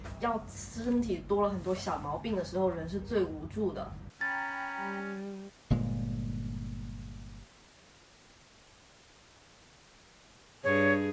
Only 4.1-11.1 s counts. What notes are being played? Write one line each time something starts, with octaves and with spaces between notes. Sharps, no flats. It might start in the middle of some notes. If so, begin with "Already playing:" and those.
C#4 G5 A#5 B5 A6
G3
G1 A#2 G#3
G2 G#4 C#5